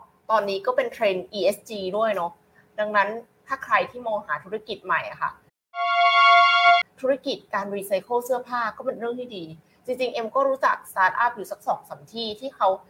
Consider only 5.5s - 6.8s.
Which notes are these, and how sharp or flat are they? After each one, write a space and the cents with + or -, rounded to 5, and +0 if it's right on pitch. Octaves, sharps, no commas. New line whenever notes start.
F5 -5 C#6 +0